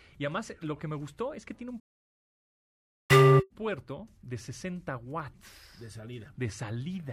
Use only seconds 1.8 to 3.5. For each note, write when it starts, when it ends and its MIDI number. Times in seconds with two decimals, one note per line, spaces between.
3.11 3.39 49
3.11 3.37 67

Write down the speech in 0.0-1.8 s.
Y además, lo que me gustó es que tiene un